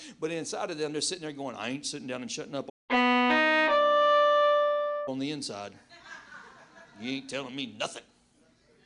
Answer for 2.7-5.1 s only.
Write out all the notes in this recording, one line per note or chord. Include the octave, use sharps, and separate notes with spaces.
B3
D#4
D5